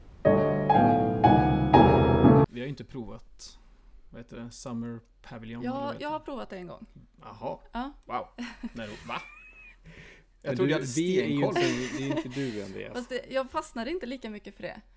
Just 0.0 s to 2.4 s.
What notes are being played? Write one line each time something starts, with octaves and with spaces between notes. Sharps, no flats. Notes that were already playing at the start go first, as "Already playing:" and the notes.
D2 D3 G3 C#5 D#5
G#5
B1 A2 F#3 B3 F5 G5
C#2 C3 D#3 G3 A#3 F#5 G#5
E1 D2 C3 E3 G3 G#5 A#5
C#3 E3 A3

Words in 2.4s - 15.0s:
vi har ju inte provat vad heter det? Summer Pavilion? Ja, jag har det? provat det en gång. Jaha, Ja. wow. Nej, då, va? Jag trodde du, jag hade stenkoll. det är inte du Andreas. Fast det, jag fastnade inte lika mycket för det.